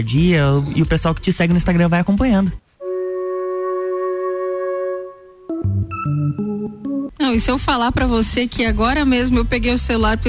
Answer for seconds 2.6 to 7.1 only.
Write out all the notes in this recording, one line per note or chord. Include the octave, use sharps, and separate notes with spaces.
F#4 C#5
E4
G2
E6
D3
G#3
C#4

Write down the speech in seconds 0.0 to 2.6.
dia e o pessoal que te segue no Instagram vai acompanhando.